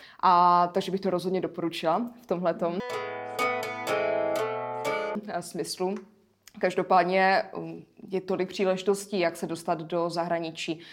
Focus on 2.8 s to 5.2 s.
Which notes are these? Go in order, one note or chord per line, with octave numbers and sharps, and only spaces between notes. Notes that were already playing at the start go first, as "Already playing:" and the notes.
Already playing: B3
A2 G#3
A2 F3 A3 B3
B3
A2 E3 G#3 C4
B2 A3
A2 F3 G#3 D4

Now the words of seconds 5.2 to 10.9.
smyslu. Každopádně um, je tolik příležitostí, jak se dostat do zahraničí.